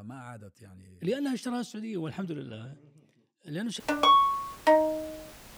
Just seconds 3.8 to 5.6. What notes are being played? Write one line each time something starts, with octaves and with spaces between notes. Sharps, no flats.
D4
C#6
D#4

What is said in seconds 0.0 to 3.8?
ما عادت يعني. لأنها اشتراها السعودية والحمد لله. لأنه